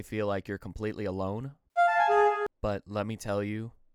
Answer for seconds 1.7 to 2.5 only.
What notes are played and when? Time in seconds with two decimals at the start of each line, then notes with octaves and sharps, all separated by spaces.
1.77 F5
1.88 A5
1.98 G#5
2.09 G#4